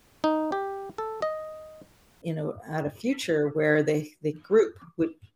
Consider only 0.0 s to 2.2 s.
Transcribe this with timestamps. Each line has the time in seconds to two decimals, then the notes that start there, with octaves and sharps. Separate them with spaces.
0.24 D#4
0.52 G4
0.98 A4
1.22 D#5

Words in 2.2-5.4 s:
you know at a future where the the group would